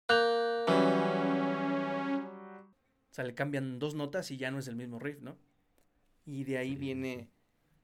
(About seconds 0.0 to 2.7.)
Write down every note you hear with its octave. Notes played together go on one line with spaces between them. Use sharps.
A#3 F#6 G6 F7
E3 F#3 G3 C#4